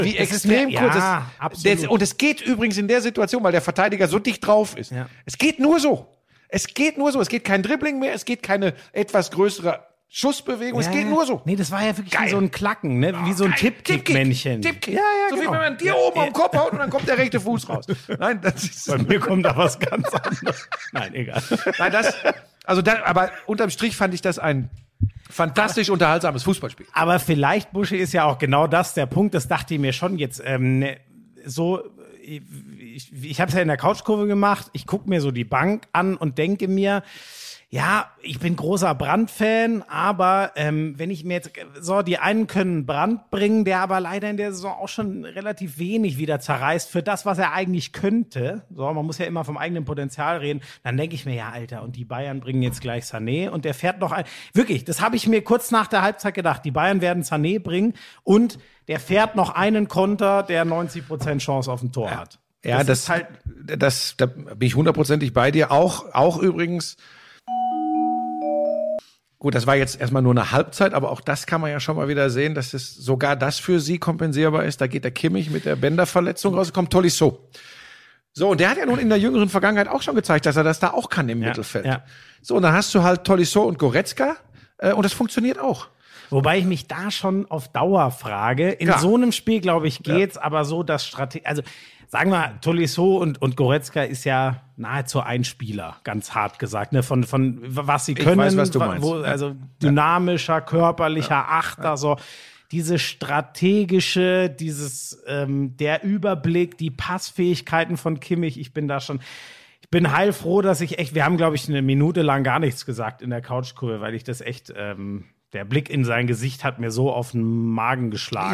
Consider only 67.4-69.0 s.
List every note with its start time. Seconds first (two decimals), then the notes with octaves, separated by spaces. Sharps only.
67.48 A#3 F#5
67.71 D#4
67.95 A#3
68.18 D#4
68.42 A#3 D5
68.65 A#3 D#5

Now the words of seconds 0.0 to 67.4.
wie Das extrem mir- kurz. Ja, das, absolut. Das, und es geht übrigens in der Situation, weil der Verteidiger so dicht drauf ist. Ja. Es geht nur so. Es geht nur so. Es geht kein Dribbling mehr. Es geht keine etwas größere Schussbewegung. es Ja, geht ja. nur so. Nee, das war ja wirklich Geil. so ein Klacken, ne? wie so ein Geil. Tippkick-Männchen. Tippkick. Ja, ja, so genau. wie wenn man dir oben am Kopf haut und dann kommt der rechte Fuß raus. Nein, das ist. Bei mir kommt da was ganz anderes. Nein, egal. Nein, das, also da, aber unterm Strich fand ich das ein fantastisch unterhaltsames Fußballspiel. Aber vielleicht, Buschi, ist ja auch genau das der Punkt, das dachte ich mir schon jetzt. Ähm, so, ich, ich habe es ja in der Couchkurve gemacht, ich gucke mir so die Bank an und denke mir, ja, ich bin großer Brand-Fan, aber ähm, wenn ich mir jetzt, so, die einen können Brand bringen, der aber leider in der Saison auch schon relativ wenig wieder zerreißt für das, was er eigentlich könnte. So, man muss ja immer vom eigenen Potenzial reden. Dann denke ich mir, ja, Alter, und die Bayern bringen jetzt gleich Sané und der fährt noch ein. Wirklich, das habe ich mir kurz nach der Halbzeit gedacht. Die Bayern werden Sané bringen und der fährt noch einen Konter, der 90 Prozent Chance auf ein Tor hat. Ja, das, ist halt, das, da bin ich hundertprozentig bei dir. Auch, auch übrigens,